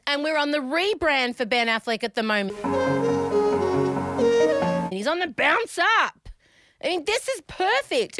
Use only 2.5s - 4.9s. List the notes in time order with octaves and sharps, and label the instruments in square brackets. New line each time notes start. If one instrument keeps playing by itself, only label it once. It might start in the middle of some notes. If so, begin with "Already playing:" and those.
Already playing: [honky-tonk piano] G#3
F#2
[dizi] C#5
C5
[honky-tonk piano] C#3
[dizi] A#4
[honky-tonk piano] F#2
[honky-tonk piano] G#3 [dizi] G#4
[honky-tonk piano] F#2
[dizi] F#4
[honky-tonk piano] C#3
F#2
[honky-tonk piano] A#3 [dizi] A#4 C5
[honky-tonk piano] D#4
[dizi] D#5
C#5
[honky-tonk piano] F3